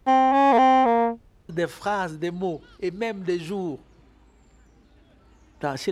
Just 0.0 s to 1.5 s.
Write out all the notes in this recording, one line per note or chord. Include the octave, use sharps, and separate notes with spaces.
C4
C#4
A#3
C4
A#3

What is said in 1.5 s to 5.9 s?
des phrases, des mots et même des jours chez